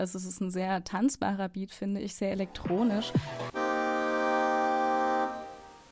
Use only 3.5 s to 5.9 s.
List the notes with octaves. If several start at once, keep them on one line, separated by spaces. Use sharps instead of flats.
A#3 C4 D#4 G4 G5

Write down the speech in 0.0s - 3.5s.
Also es ist ein sehr tanzbarer Beat, finde ich, sehr elektronisch.